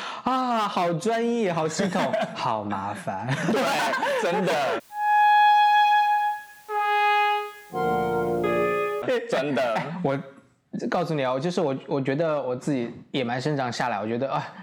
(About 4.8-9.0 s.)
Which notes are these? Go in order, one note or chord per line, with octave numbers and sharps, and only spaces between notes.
G#5
G#4
D2 A#2 F3 F4 A#4 F#5 C6
G#4 D5